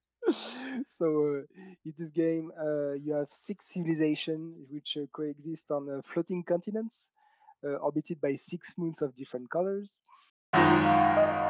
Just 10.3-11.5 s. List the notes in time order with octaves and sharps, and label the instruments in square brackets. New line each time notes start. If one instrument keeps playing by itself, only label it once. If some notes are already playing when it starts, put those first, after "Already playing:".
[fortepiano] G#1 F#2 F3 G#3 D#4 [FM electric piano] F#5
[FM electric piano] F5
D#5